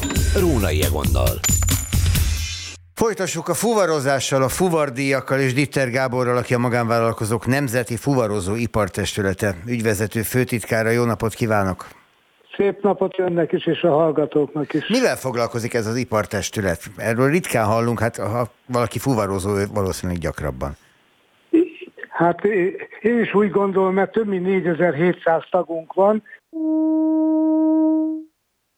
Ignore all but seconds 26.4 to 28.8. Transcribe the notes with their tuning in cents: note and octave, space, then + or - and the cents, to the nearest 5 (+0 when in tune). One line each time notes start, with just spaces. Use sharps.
D#4 +20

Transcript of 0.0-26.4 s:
Rónai Egonnal. Folytassuk a fuvarozással, a fuvardíjakkal és Ditter Gáborral, aki a magánvállalkozók Nemzeti Fuvarozó Ipartestülete ügyvezető főtitkára. Jó napot kívánok! Szép napot önnek is, és a hallgatóknak is. Mivel foglalkozik ez az ipartestület? Erről ritkán hallunk, hát ha valaki fuvarozó, valószínűleg gyakrabban. Hát én is úgy gondolom, mert több mint 4700 tagunk van,